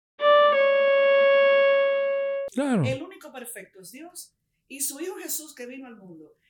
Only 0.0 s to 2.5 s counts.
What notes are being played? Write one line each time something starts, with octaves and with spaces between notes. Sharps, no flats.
D5
C#5